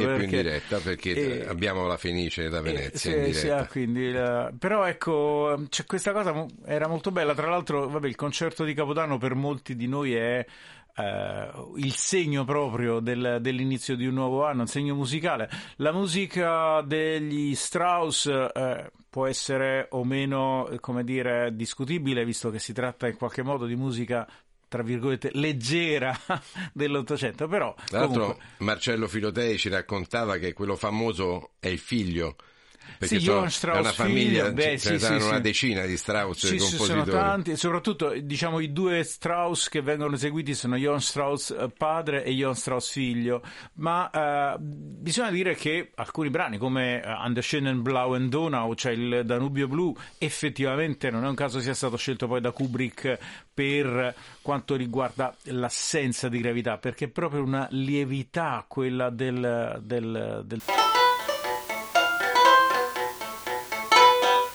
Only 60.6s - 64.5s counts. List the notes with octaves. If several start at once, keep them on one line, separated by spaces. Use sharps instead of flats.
G3 B3
A4
B2 B4
A3
D5
B2
A3
E3 F5
G3 B3
B4
E3 C5
G3
B3
B2
A3
B2
A3
A4
B2 B4
G3 B3